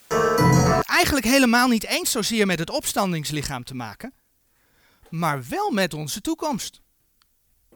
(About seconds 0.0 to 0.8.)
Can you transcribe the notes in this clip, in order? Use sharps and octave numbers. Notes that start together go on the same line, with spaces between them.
D#2 A3
F1 E2 G#2 B4
F#3 G#5
A1 D3 A4 E5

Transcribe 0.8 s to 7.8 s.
eigenlijk helemaal niet eens zozeer met het opstandingslichaam te maken maar wel met onze toekomst.